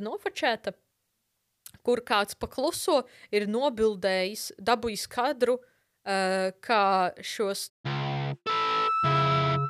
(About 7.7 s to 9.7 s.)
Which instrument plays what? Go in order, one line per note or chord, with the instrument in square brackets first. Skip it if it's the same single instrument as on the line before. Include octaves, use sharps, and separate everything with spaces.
[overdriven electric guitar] C#2
[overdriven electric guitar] A4 B4 [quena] E6
[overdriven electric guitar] F2 E4 [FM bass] C#3